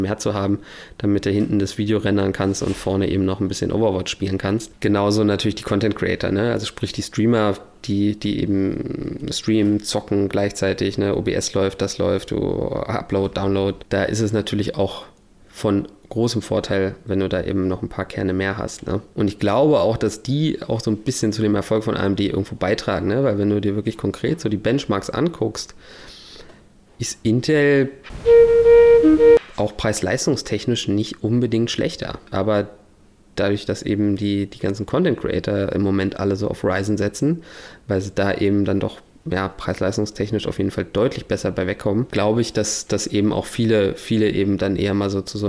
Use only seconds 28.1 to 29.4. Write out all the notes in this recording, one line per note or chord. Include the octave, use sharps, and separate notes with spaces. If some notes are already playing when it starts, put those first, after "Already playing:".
A#4
A#4
A#4
D#4
A#4